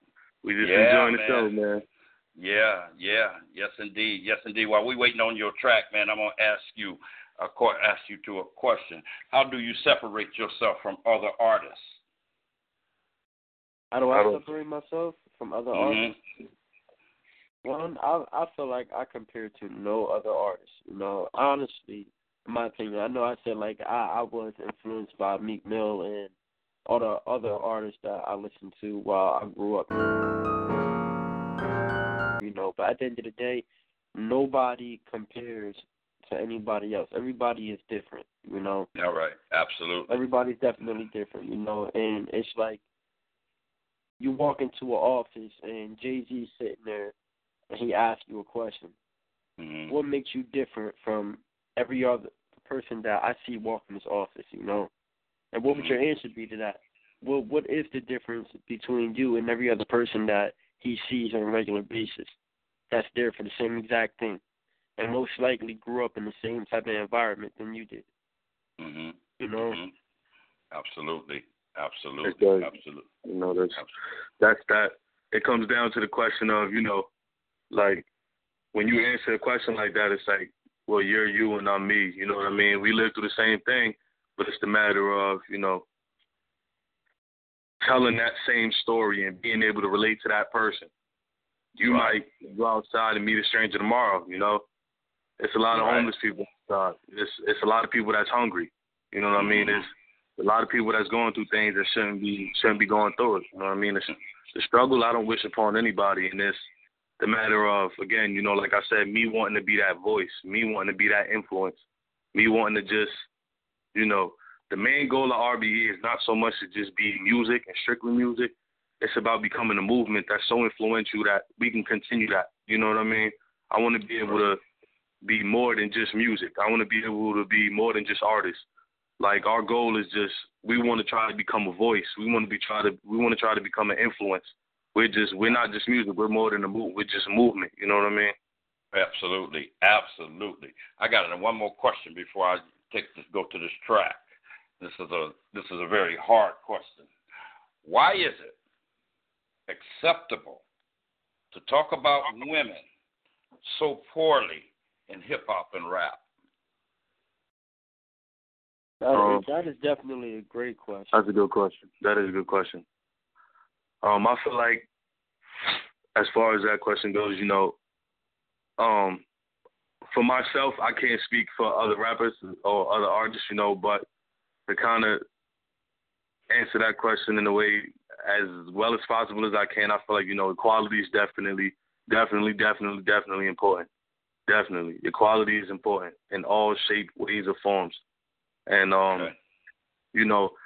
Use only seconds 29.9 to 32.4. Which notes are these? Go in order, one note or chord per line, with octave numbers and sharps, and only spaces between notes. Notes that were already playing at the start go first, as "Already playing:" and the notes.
Already playing: G2 E3 A3 C4 F#6
F6
E6
D#6
C#3 F3 A#3 C#4
A#2 G3 C4 G6
F#6
F6